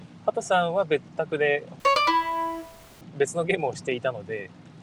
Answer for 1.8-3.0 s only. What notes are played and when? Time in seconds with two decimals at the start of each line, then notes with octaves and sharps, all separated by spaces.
1.85 C#5
1.96 D5
2.07 E4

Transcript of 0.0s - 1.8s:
ハトさんは別宅で